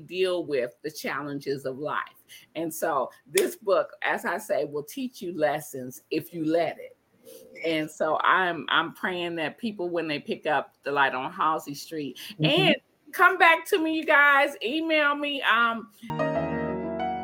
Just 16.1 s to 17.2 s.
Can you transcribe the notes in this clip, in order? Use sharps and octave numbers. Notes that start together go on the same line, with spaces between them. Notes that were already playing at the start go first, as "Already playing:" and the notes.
Already playing: D#3 A#3 A#5
C#4 D#5
E2 E5
A#3
F#3
E4
F#5